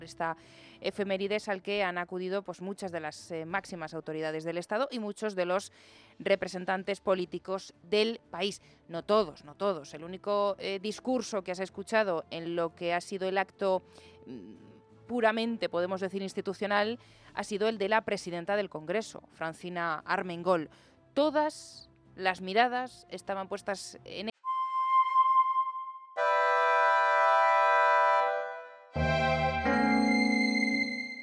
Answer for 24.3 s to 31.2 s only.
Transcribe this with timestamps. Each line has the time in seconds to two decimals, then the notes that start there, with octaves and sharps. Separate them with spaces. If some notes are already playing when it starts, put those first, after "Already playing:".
24.45 C6
26.17 B4 D5 E5 G5
28.96 D#2 C5 E5 G5
29.64 A3 B3 C#4 C7